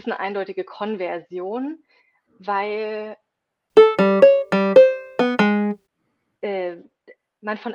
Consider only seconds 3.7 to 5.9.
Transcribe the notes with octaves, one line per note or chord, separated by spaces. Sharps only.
A4
G3
C#5
G3
C5
B3
G#3